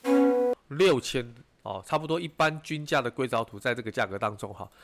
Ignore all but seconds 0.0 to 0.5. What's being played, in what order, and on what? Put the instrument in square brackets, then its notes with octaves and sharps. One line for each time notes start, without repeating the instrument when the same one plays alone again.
[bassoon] B3 [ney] C#4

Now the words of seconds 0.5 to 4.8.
六千。哦，差不多一般均价的硅藻土在这个价格当中哈，